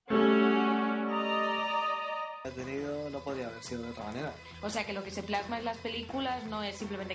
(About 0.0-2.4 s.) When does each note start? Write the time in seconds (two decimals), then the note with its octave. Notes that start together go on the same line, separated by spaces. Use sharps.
0.10 G3 A3 C#4 F#4 G4
1.06 D5 D#5 A#5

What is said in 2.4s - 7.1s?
ha tenido, no podría haber sido de otra manera. O sea, que lo que se plasma en las películas no es simplemente